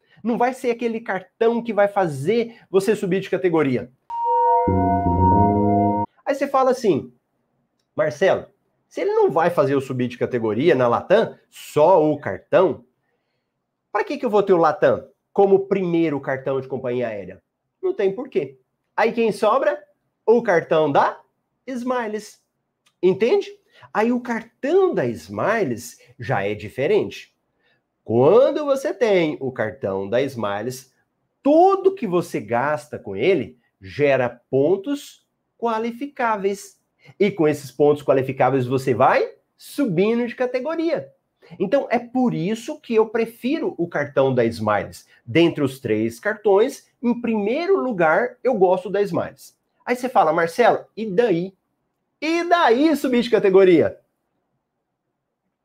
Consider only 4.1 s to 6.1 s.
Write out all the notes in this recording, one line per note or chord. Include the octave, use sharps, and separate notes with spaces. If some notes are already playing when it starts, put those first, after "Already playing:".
Already playing: A#5
B4
F5
F#2 B4
A#5
F2 B4
F#2
G#2 F5
B4
A#5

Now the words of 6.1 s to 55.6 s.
Aí você fala assim, Marcelo, se ele não vai fazer eu subir de categoria na Latam, só o cartão, para que, que eu vou ter o Latam como primeiro cartão de companhia aérea? Não tem porquê. Aí quem sobra? O cartão da Smiles. Entende? Aí o cartão da Smiles já é diferente. Quando você tem o cartão da Smiles, tudo que você gasta com ele gera pontos qualificáveis. E com esses pontos qualificáveis você vai subindo de categoria. Então é por isso que eu prefiro o cartão da Smiles. Dentre os três cartões, em primeiro lugar, eu gosto da Smiles. Aí você fala, Marcelo, e daí? E daí subir de categoria?